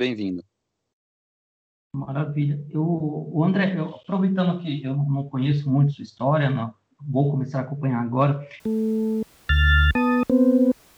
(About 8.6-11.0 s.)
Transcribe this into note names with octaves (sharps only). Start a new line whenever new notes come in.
A3
D2 F6 A6
B3 A5 D#6
B3 C4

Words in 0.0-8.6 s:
bem-vindo. Maravilha. Eu, o André, eu, aproveitando que eu não conheço muito sua história, não, vou começar a acompanhar agora,